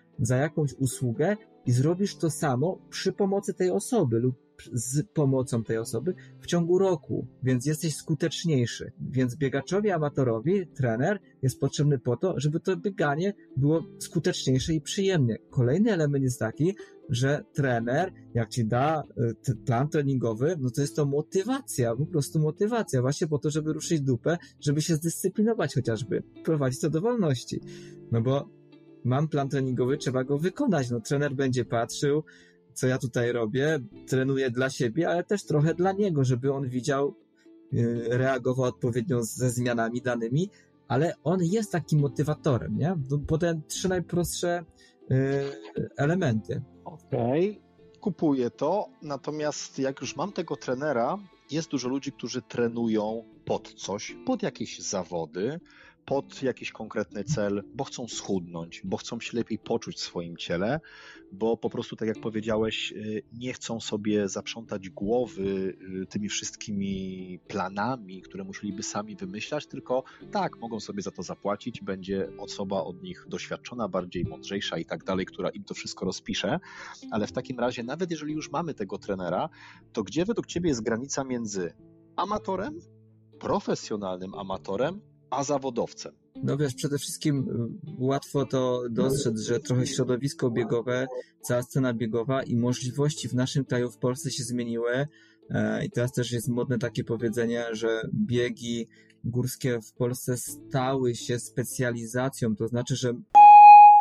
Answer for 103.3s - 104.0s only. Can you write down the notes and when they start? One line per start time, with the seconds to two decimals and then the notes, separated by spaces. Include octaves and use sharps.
103.35 G#5